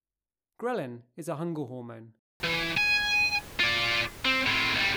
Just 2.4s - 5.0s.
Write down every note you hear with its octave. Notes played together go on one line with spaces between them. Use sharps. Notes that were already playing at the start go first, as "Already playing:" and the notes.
E3
G#5
F4 D5
C4
A2 C4
B1 G3